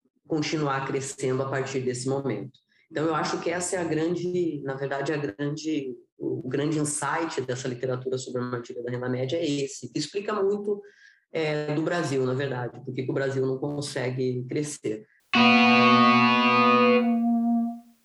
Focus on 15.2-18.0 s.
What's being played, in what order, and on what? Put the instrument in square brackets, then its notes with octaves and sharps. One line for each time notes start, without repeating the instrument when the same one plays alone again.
[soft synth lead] A#3 [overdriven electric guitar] B3 F#4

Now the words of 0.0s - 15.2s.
continuar crescendo a partir desse momento. Então, eu acho que essa é a grande, na verdade, a grande, o grande insight dessa literatura sobre a armadilha da renda média é esse, que explica muito é, do Brasil, na verdade, porque o Brasil não consegue crescer.